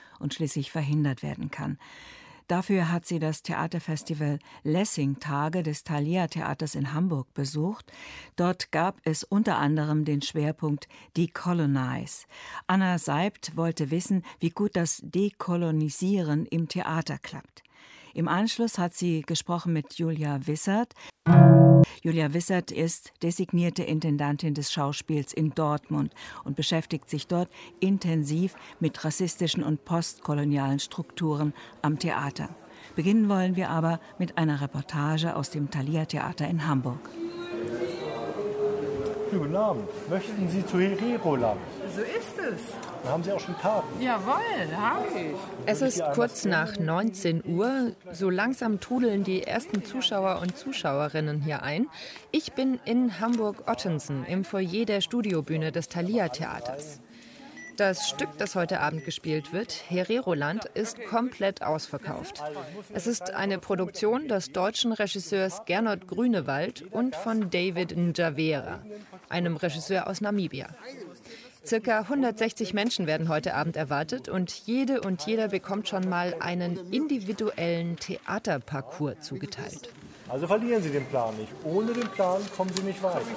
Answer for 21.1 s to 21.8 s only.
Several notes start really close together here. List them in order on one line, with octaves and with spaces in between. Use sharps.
E3 F3 C#3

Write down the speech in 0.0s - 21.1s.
und schließlich verhindert werden kann. Dafür hat sie das Theaterfestival Lessing Tage des Thalia Theaters in Hamburg besucht. Dort gab es unter anderem den Schwerpunkt Decolonize. Anna Seibt wollte wissen, wie gut das Dekolonisieren im Theater klappt. Im Anschluss hat sie gesprochen mit Julia Wissert.